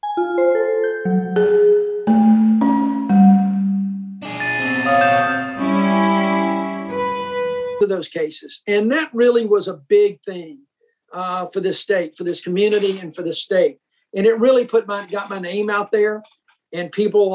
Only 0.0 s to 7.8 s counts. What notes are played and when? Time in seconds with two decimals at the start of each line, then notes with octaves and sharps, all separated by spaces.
0.03 G#5
0.17 F4
0.38 C5
0.55 A4
0.84 G6
1.05 F#3
1.36 G#4
2.07 A3
2.61 C#4
3.09 G3
4.23 D4 G#4
4.40 A6 D#7
4.60 B2 C4
4.86 C#5 F5 D#6
5.01 G6 E7
5.58 G3 C#4 E4
6.91 B4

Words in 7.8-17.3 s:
of those cases. And that really was a big thing uh, for this state, for this community, and for the state. And it really put my got my name out there, and people